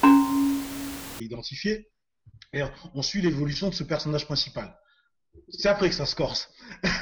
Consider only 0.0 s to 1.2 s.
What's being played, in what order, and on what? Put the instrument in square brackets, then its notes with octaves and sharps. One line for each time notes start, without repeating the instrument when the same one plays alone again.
[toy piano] C#4 A#5 C6